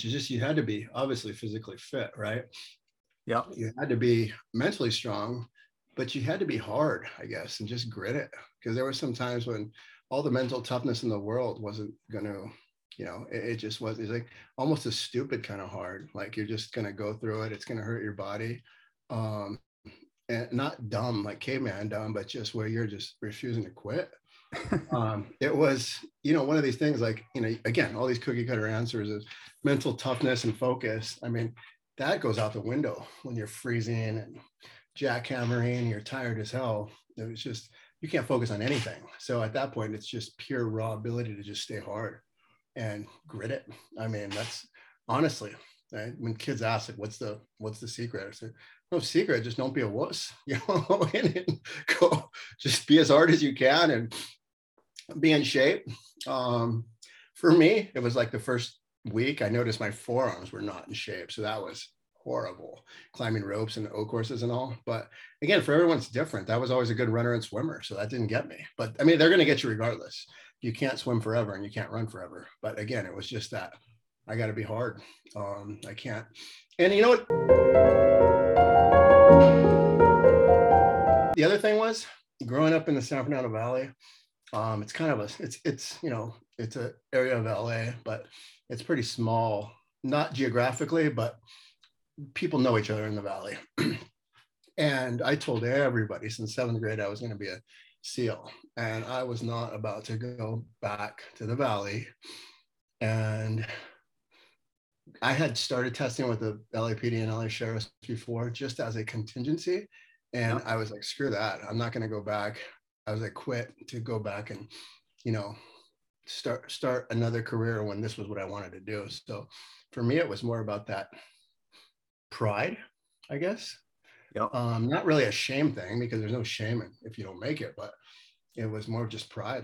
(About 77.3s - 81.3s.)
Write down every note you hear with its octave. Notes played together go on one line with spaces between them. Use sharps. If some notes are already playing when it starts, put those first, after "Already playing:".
Already playing: C3 E3 A#4
C5
E5
C#5
A#4
F5
G5
C#5
C#5
E3 A#3 C#4 A#4
G#4
A#4
C5
F5
G5
E5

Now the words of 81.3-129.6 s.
The other thing was growing up in the San Fernando Valley. Um, it's kind of a, it's, it's, you know, it's an area of LA, but it's pretty small, not geographically, but people know each other in the valley. and I told everybody since seventh grade I was going to be a SEAL, and I was not about to go back to the valley. And I had started testing with the LAPD and LA Sheriffs before, just as a contingency. And I was like, screw that. I'm not going to go back. I was like, quit to go back and, you know, start start another career when this was what I wanted to do. So for me, it was more about that pride, I guess. Yep. Um, not really a shame thing because there's no shame if you don't make it, but it was more just pride.